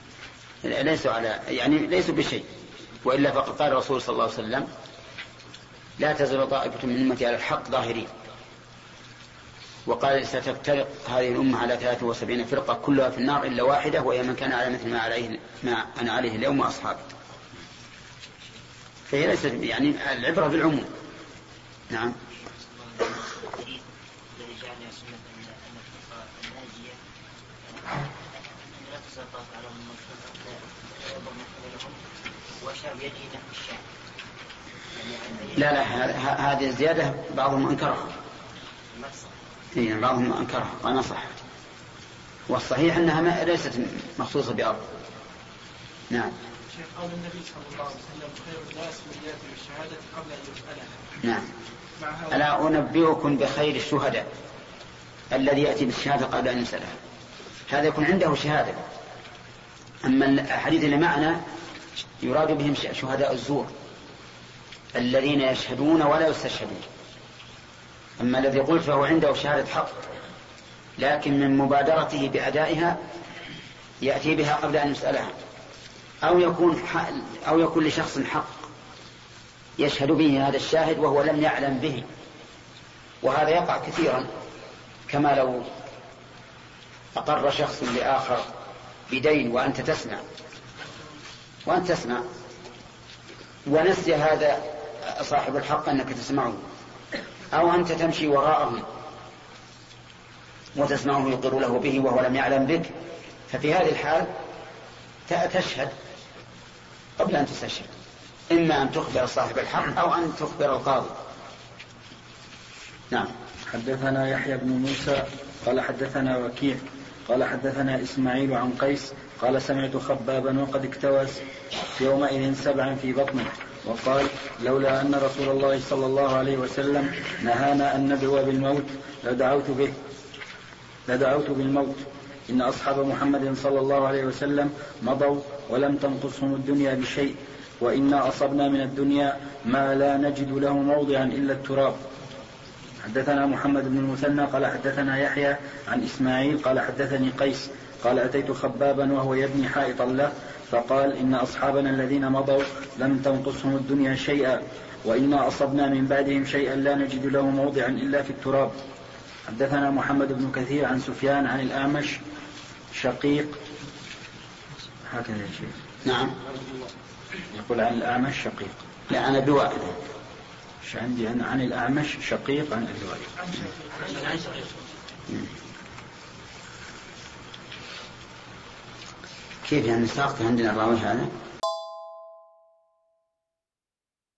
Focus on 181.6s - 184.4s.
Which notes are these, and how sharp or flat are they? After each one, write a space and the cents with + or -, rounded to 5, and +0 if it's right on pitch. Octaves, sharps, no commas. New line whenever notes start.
E5 +0 G#5 +0 C6 -15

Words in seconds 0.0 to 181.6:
ليسوا على يعني ليسوا بشيء. وإلا فقد قال الرسول صلى الله عليه وسلم لا تزال طائفة من أمتي على الحق ظاهرين. وقال ستفترق هذه الأمة على 73 فرقة كلها في النار إلا واحدة وهي من كان على مثل ما عليه ما أنا عليه اليوم وأصحابي فهي ليست يعني العبرة بالعموم. نعم. لا لا هذه الزيادة بعضهم أنكرها. إيه بعضهم أنكرها وأنا صح والصحيح أنها ما ليست مخصوصة بأرض. نعم. شيخ قول النبي صلى الله عليه وسلم خير الناس من يأتي بالشهادة قبل أن يسألها. نعم. ألا أنبئكم بخير الشهداء الذي يأتي بالشهادة قبل أن يسألها هذا يكون عنده شهادة. أما الأحاديث اللي معنا يراد بهم شهداء الزور الذين يشهدون ولا يستشهدون. أما الذي قلت فهو عنده شهادة حق لكن من مبادرته بأدائها يأتي بها قبل أن يسألها. أو يكون أو يكون لشخص حق. يشهد به هذا الشاهد وهو لم يعلم به. وهذا يقع كثيرا. كما لو أقر شخص لآخر بدين وأنت تسمع. وأنت تسمع. ونسي هذا صاحب الحق أنك تسمعه. أو أنت تمشي وراءه وتسمعه يقر له به وهو لم يعلم بك. ففي هذه الحال تشهد قبل أن تستشهد. إما أن تخبر صاحب الحق أو أن تخبر القاضي. نعم. حدثنا يحيى بن موسى قال حدثنا وكيع قال حدثنا إسماعيل عن قيس قال سمعت خبابا وقد اكتوى يومئذ سبعا في بطنه وقال لولا أن رسول الله صلى الله عليه وسلم نهانا أن ندعو بالموت لدعوت به لدعوت بالموت. إن أصحاب محمد صلى الله عليه وسلم مضوا ولم تنقصهم الدنيا بشيء. وإنا أصبنا من الدنيا ما لا نجد له موضعا إلا التراب. حدثنا محمد بن المثنى قال حدثنا يحيى عن إسماعيل قال حدثني قيس قال أتيت خبابا وهو يبني حائطا له فقال إن أصحابنا الذين مضوا لم تنقصهم الدنيا شيئا وإنا أصبنا من بعدهم شيئا لا نجد له موضعا إلا في التراب. حدثنا محمد بن كثير عن سفيان عن الأعمش شقيق. هكذا يا شيخ. نعم. يقول عن الأعمش شقيق. لا أنا بواحد عندي أنا عن الأعمش شقيق عن أبي وائل كيف يعني ساقط عندنا الراوي هذا؟